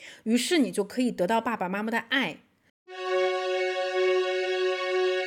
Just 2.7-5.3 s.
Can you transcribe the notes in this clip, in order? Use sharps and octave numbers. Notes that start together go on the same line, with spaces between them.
F#4 C#5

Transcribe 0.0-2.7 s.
于是你就可以得到爸爸妈妈的爱。